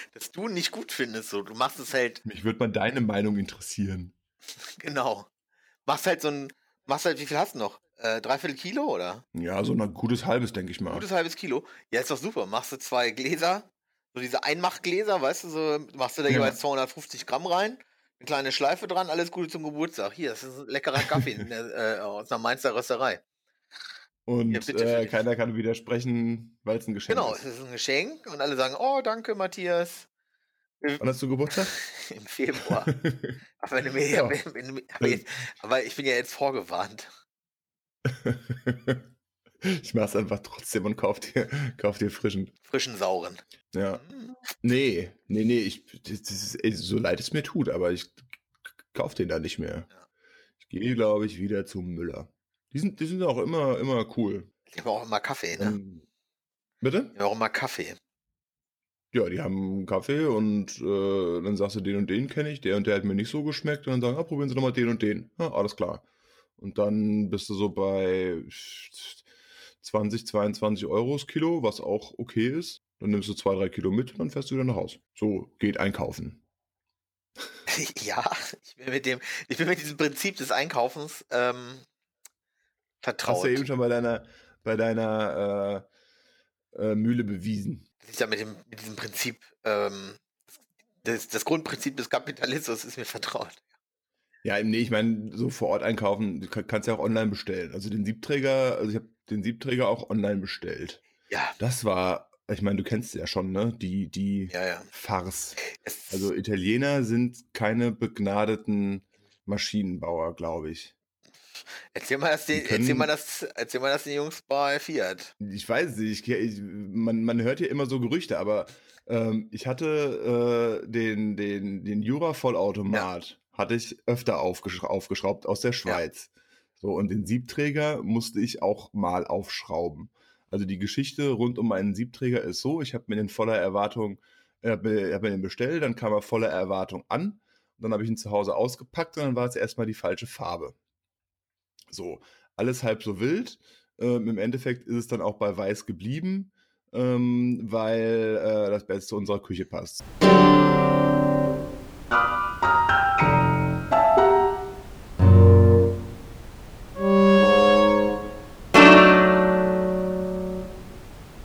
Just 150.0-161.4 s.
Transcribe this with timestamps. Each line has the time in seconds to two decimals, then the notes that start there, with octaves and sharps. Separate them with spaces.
150.21 D3 F#3 C4 D4 G4
152.11 B5 D6 D#6 F6 F#6
152.62 A#5 D#6 F6
152.89 G5 E6 F6 G6
153.18 F1 A#5 C#7 D#7
153.91 E5 F5 G#5 A5 E6
154.17 G4 F#5 A#5
155.19 F#2 A#2
156.97 G3 C#5
157.40 G#2
158.74 F#3 A3 D4 D#4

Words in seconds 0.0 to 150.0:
dass du ihn nicht gut findest. So, du machst es halt, Mich würde mal deine Meinung interessieren. genau. Machst halt so ein, machst halt, wie viel hast du noch? Äh, dreiviertel Kilo oder? Ja, so ein gutes halbes, denke ich mal. Gutes halbes Kilo. Ja, ist doch super. Machst du zwei Gläser, so diese Einmachgläser, weißt du, so machst du da Ja. jeweils 250 Gramm rein, eine kleine Schleife dran, alles Gute zum Geburtstag. Hier, das ist ein leckerer Kaffee in äh, aus einer Mainzer Rösterei. Und Ja, bitte äh, keiner kann widersprechen, weil es ein Geschenk Genau, es ist. ist ein Geschenk und alle sagen, oh, danke, Matthias. Wann hast du Geburtstag? Im Februar. Aber, mir, Ja. aber, jetzt, aber ich bin ja jetzt vorgewarnt. ich mach's einfach trotzdem und kauf dir, kauf dir frischen. Frischen Sauren. Ja. Nee, nee, nee, ich, das das ist, so leid es mir tut, aber ich kauf den da nicht mehr. Ja. Ich gehe, glaube ich, wieder zum Müller. Die sind, die sind auch immer, immer cool. Ich habe auch immer Kaffee, ne? Ähm, bitte? Ich habe auch immer Kaffee. Ja, die haben Kaffee und äh, dann sagst du, den und den kenne ich, der und der hat mir nicht so geschmeckt und dann sagen, ah, probieren Sie doch mal den und den. Ja, alles klar. Und dann bist du so bei 20, 22 Euro das Kilo, was auch okay ist. Dann nimmst du zwei, drei Kilo mit und dann fährst du wieder nach Hause. So geht einkaufen. ja, ich bin mit dem, ich bin mit diesem Prinzip des Einkaufens ähm, Hast vertraut. du ja eben schon bei deiner, bei deiner äh, äh, Mühle bewiesen. dass ich da mit, dem, mit diesem Prinzip, ähm, das, das Grundprinzip des Kapitalismus ist mir vertraut. Ja, nee, ich meine, so vor Ort einkaufen, du kann- kannst ja auch online bestellen. Also den Siebträger, also ich habe den Siebträger auch online bestellt. Ja, Das war, ich meine, du kennst ja schon, ne? Die, die ja, ja. Farce. Es, Also Italiener sind keine begnadeten Maschinenbauer, glaube ich. Erzähl mal das, den, die können- erzähl mal das, erzähl mal das den Jungs bei Fiat. Ich weiß nicht, ich, ich, man, man hört ja immer so Gerüchte, aber ähm, ich hatte äh, den, den, den Jura-Vollautomat, hatte ich öfter aufgesch aufgeschraubt aus der Schweiz. So, und den Siebträger musste ich auch mal aufschrauben. Also die Geschichte rund um meinen Siebträger ist so, ich habe mir den voller Erwartung, äh, hab mir den bestellt, dann kam er voller Erwartung an, und dann habe ich ihn zu Hause ausgepackt und dann war es erstmal die falsche Farbe. So, alles halb so wild. Ähm, Im Endeffekt ist es dann auch bei weiß geblieben, ähm, weil äh, das Beste zu unserer Küche passt.